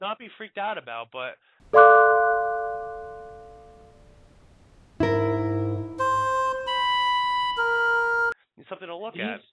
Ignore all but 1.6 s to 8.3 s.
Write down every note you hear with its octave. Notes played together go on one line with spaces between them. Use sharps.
A4 D5 F5 C6 D6 F#6
G#2 E4 A#4
C5
B5
A#4